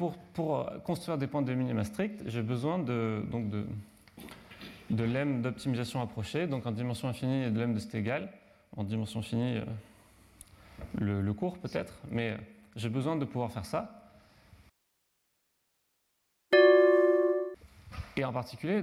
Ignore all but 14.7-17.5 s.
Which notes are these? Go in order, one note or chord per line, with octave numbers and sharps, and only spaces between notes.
F4 F#4 D5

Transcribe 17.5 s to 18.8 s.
Et en particulier,